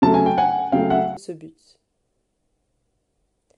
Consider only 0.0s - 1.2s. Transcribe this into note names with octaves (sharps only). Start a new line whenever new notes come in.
C#3 F#3 A3 A5
G#5
G5
F#5 G#5
C#3 F#3 A3 F5 G5
E5 F#5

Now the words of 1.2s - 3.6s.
ce but.